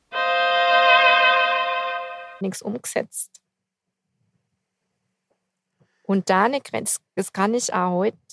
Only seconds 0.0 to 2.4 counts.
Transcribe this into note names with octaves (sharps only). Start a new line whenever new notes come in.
C5 D#5 F5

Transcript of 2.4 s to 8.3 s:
nichts umgesetzt. Und da eine Grenze, das kann ich auch heute